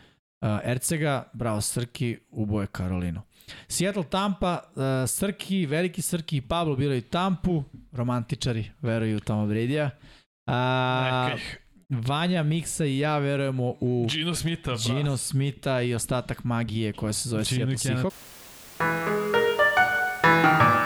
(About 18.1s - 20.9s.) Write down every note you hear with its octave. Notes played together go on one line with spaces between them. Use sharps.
E3
G#3
A#4
D5
F#5
E3
D#3
A#2